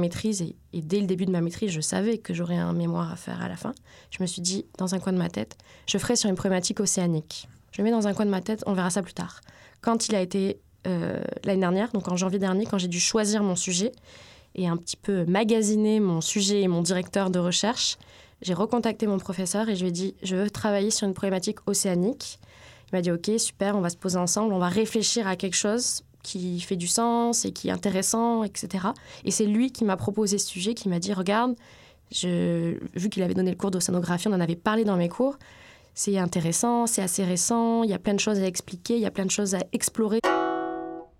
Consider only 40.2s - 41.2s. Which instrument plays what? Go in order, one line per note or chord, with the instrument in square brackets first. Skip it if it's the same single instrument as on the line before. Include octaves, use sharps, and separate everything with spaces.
[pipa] E3 C#4 F#4